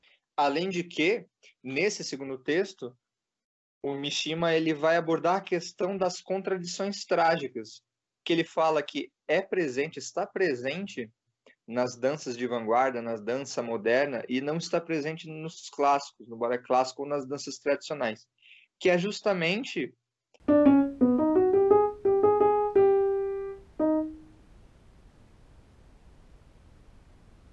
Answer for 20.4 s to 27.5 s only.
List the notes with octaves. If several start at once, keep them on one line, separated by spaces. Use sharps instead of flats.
D4
C#4
B3
D#4
F#4
G4
G#4
G4
G#4
G#4
G4
D#4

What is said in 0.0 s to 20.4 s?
Além de que, nesse segundo texto, o Mishima ele vai abordar a questão das contradições trágicas, que ele fala que é presente, está presente nas danças de vanguarda, nas dança moderna, e não está presente nos clássicos, no balé clássico ou nas danças tradicionais, que é justamente